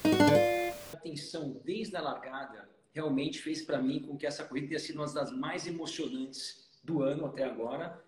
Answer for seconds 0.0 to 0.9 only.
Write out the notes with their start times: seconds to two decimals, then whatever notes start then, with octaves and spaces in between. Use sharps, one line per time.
0.05 D#4
0.12 F#4
0.20 D4
0.27 D3
0.35 F4